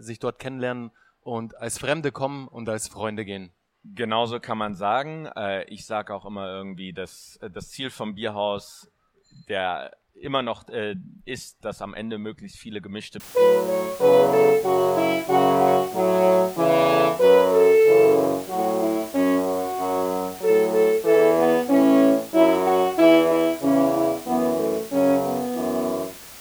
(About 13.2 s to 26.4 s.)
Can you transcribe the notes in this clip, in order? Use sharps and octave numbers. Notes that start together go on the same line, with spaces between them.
A2 F#3 B4
C#5
E2 C#3 F#3 B4
A4
F#2 C#3 F#3 F#4
E4
F#2 C#3 F#3 F#4
F#4
A2 F#3
E2 C#3 E3
A4
F#2 F#3 B4
A4
F#2 C#3 E3
A2 F#3 F#4
E4
F#2 F#3 C#4
F#4
F#2 F#3
A2 F#3 A4
A4
E2 E3 A4
B3
A2 E3 C#4
F#2 F#3 E4
F#4
E2 E3 E4
E4
E2 C#3 E3 C#4
E4
F#2 E3 B3
A3
F#2 C#3 F#3 C#4
B3
F#2 E3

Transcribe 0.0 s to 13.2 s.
sich dort kennenlernen und als Fremde kommen und als Freunde gehen. Genauso kann man sagen. Äh, ich sage auch immer irgendwie, dass äh, das Ziel vom Bierhaus der immer noch äh, ist, dass am Ende möglichst viele gemischte